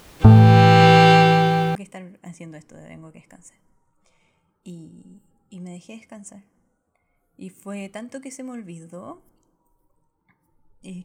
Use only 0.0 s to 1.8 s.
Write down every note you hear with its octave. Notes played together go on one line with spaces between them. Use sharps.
A2 E3 G4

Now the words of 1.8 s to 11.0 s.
que estar haciendo esto, tengo que descansar. Y, y me dejé descansar. Y fue tanto que se me olvidó eh,